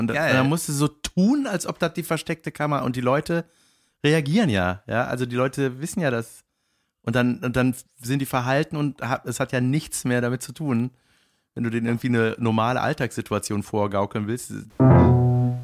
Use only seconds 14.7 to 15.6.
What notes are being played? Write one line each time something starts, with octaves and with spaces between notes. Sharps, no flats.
C3
F2
B2